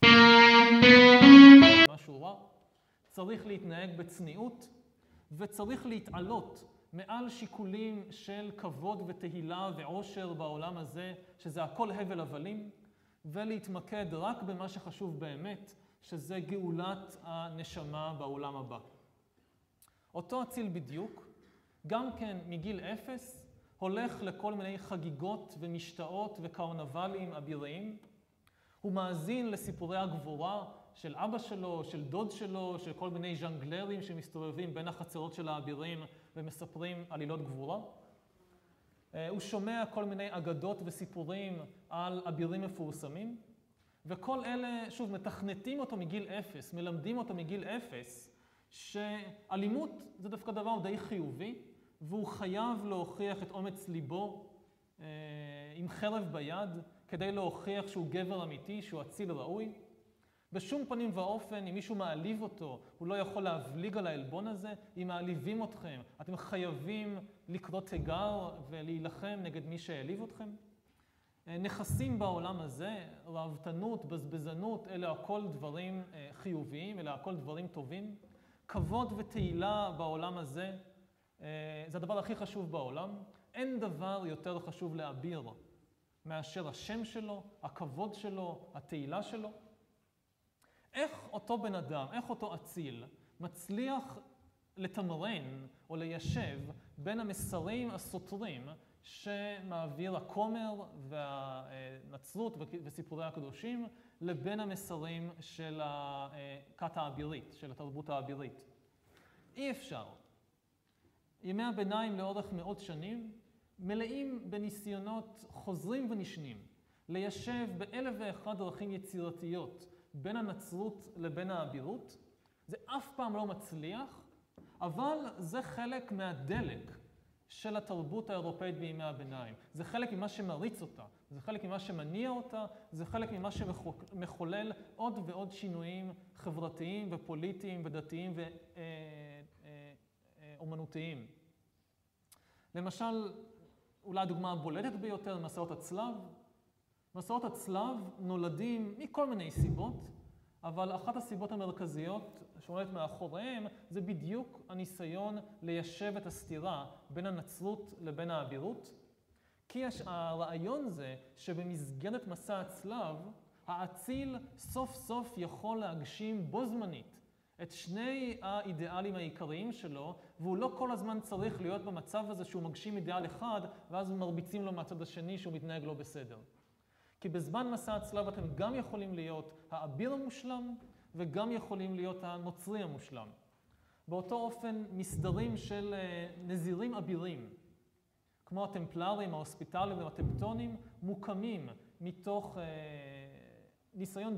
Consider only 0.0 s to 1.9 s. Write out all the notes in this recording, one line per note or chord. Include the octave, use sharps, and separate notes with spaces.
A#3
B3
C#4
E4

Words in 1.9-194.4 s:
משהו רע, צריך להתנהג בצניעות, וצריך להתעלות מעל שיקולים של כבוד ותהילה ועושר בעולם הזה, שזה הכל הבל הבלים. ולהתמקד רק במה שחשוב באמת, שזה גאולת הנשמה בעולם הבא. אותו אציל בדיוק, גם כן מגיל אפס, הולך לכל מיני חגיגות ומשתאות וקרנבלים אביריים. הוא מאזין לסיפורי הגבורה של אבא שלו, של דוד שלו, של כל מיני ז'אנגלרים שמסתובבים בין החצרות של האבירים ומספרים עלילות גבורה. אה, הוא שומע כל מיני אגדות וסיפורים על אבירים מפורסמים, וכל אלה, שוב, מתכנתים אותו מגיל אפס, מלמדים אותו מגיל אפס, שאלימות זה דווקא דבר די חיובי, והוא חייב להוכיח את אומץ ליבו אה, עם חרב ביד, כדי להוכיח שהוא גבר אמיתי, שהוא אציל ראוי. בשום פנים ואופן, אם מישהו מעליב אותו, הוא לא יכול להבליג על העלבון הזה. אם מעליבים אתכם, אתם חייבים לקרוא תיגר ולהילחם נגד מי שהעליב אתכם. אה, נכסים בעולם הזה, ראוותנות, בזבזנות, אלה הכל דברים אה, חיוביים, אלה הכל דברים טובים. כבוד ותהילה בעולם הזה, אה, זה הדבר הכי חשוב בעולם. אין דבר יותר חשוב לאביר מאשר השם שלו, הכבוד שלו, התהילה שלו. איך אותו בן אדם, איך אותו אציל, מצליח לתמרן או ליישב בין המסרים הסותרים שמעביר הכומר והנצרות וסיפורי הקדושים לבין המסרים של הכת האבירית, של התרבות האבירית. אי אפשר. ימי הביניים לאורך מאות שנים מלאים בניסיונות חוזרים ונשנים ליישב באלף ואחת דרכים יצירתיות בין הנצרות לבין האבירות. זה אף פעם לא מצליח, אבל זה חלק מהדלק של התרבות האירופאית בימי הביניים. זה חלק ממה שמריץ אותה, זה חלק ממה שמניע אותה, זה חלק ממה שמחולל עוד ועוד שינויים חברתיים ופוליטיים ודתיים ואומנותיים. אה, אה, למשל, אולי הדוגמה הבולטת ביותר, מסעות הצלב. מסעות הצלב נולדים מכל מיני סיבות, אבל אחת הסיבות המרכזיות שעומדת מאחוריהם זה בדיוק הניסיון ליישב את הסתירה בין הנצרות לבין האבירות. כי יש, הרעיון זה שבמסגרת מסע הצלב, האציל סוף סוף יכול להגשים בו זמנית את שני האידיאלים העיקריים שלו, והוא לא כל הזמן צריך להיות במצב הזה שהוא מגשים אידיאל אחד, ואז מרביצים לו מהצד השני שהוא מתנהג לא בסדר. כי בזמן מסע הצלב אתם גם יכולים להיות האביר המושלם, וגם יכולים להיות הנוצרי המושלם. באותו אופן, מסדרים של אה, נזירים אבירים, כמו הטמפלרים, ההוספיטליים והטמפטונים, מוקמים מתוך אה, ניסיון